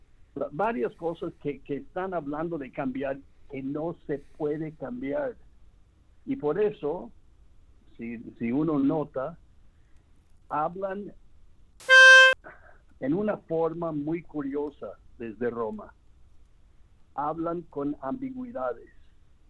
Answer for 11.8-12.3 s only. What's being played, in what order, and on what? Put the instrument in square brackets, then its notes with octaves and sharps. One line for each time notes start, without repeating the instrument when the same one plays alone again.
[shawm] C5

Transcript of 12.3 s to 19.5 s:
en una forma muy curiosa desde Roma. Hablan con ambigüedades.